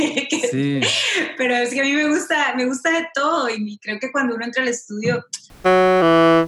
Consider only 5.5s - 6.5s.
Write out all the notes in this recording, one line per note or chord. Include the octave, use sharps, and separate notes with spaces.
F#3
E3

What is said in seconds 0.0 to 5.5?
sí. Pero es que a mí me gusta, me gusta de todo y creo que cuando uno entra al estudio